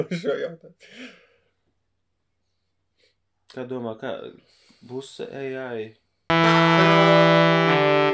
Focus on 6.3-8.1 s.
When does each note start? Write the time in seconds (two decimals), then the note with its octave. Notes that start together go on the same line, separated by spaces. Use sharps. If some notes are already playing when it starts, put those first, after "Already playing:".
Already playing: E3
6.44 A3
6.78 F#3
6.84 G3
7.66 D3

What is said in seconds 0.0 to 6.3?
šo jautājumu. Kā domā, kā būs AI